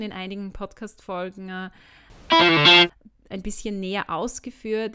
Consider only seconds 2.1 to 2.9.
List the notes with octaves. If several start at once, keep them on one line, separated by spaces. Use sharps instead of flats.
E4
F3
E3
D3
F3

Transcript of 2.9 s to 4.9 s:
ein bisschen näher ausgeführt.